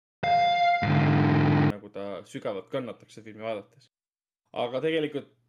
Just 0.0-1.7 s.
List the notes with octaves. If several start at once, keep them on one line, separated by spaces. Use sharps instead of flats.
F5
G#2 D3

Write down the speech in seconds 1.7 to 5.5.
nagu ta sügavalt kannataks filmi vaadates. aga tegelikult